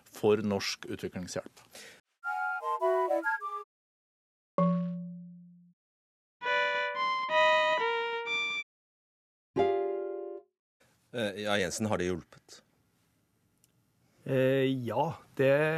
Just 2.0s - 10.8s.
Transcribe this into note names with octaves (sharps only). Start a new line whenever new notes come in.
F#5 G#5 F6
A#4 D#5 A5 C6
F#4 E5 B5
E4 D5 D#5 F#5
A5 F6 G#6
G#4 D6
F3
B4 D5
C6
D#5 B5
A#4
D6
F4 G4 G#4 D5 F5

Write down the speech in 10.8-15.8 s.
Eh, ja, Jensen, har det hjulpet? Eh, ja, det,